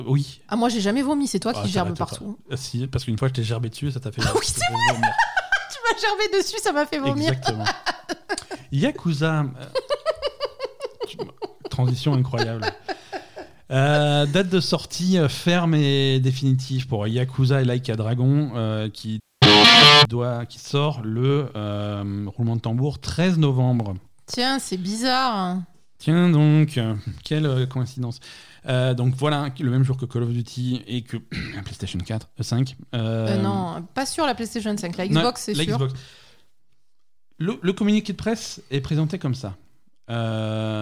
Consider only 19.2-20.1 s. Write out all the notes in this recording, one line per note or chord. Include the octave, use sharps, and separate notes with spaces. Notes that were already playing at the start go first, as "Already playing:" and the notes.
C#2 G#2
A#3 B3
D3